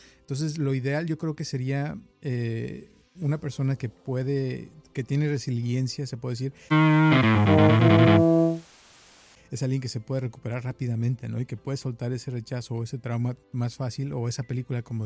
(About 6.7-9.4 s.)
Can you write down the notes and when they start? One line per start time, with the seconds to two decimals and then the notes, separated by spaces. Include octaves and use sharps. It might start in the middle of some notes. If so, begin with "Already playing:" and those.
Already playing: D#3
7.12 C3
7.23 A2
7.35 G#2
7.47 G2 D#3
7.58 G#2
7.69 A2
7.81 A#2 E3
7.90 G#2
7.99 A#2
8.07 G#2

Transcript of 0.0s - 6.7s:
Entonces, lo ideal yo creo que sería eh, una persona que puede que tiene resiliencia, se puede decir,